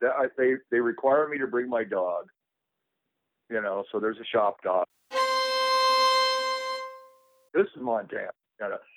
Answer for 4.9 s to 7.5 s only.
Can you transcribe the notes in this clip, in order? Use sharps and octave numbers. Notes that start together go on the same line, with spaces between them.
C5 C6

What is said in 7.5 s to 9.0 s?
This is Montana. You, know,